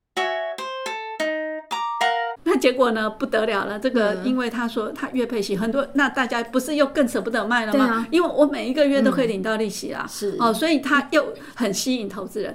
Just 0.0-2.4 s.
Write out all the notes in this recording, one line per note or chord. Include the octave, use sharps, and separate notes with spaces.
F#4 C#5 E5 G#5
C5
A4
D#4
A#5 D6
A#4 F5 F#5 A#5